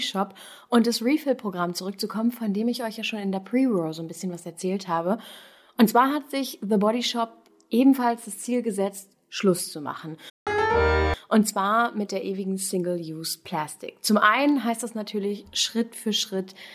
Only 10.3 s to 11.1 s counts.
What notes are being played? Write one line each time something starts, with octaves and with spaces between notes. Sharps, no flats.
G#4
A4
D#2 D#3 G3 A#4